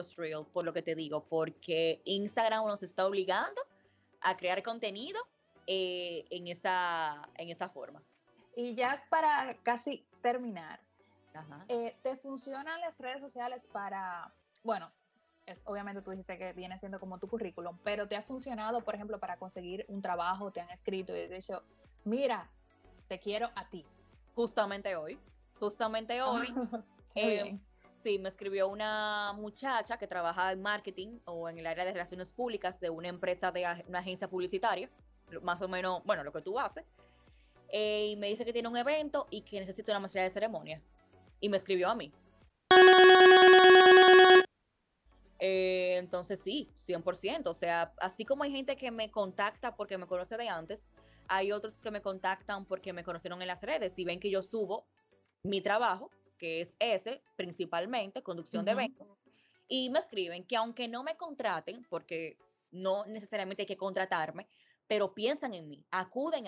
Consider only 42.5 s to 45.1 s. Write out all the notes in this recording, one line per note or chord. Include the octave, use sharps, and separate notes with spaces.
F#4 G#6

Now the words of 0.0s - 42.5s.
los Reels, por lo que te digo, porque Instagram nos está obligando a crear contenido eh, en, esa, en esa forma. Y ya para casi terminar, eh, ¿te funcionan las redes sociales para, bueno, es, obviamente tú dijiste que viene siendo como tu currículum, pero te ha funcionado, por ejemplo, para conseguir un trabajo, te han escrito y dicho, mira, te quiero a ti. Justamente hoy, justamente hoy. eh, sí, me escribió una muchacha que trabaja en marketing o en el área de relaciones públicas de una empresa de una agencia publicitaria, más o menos, bueno, lo que tú haces. Eh, y me dice que tiene un evento y que necesita una maestría de ceremonia. Y me escribió a mí.